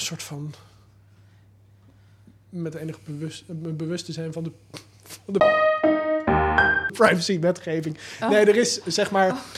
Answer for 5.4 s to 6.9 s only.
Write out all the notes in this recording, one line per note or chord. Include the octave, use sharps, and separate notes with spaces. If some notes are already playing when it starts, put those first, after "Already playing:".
D#5
D#4
D#2
G6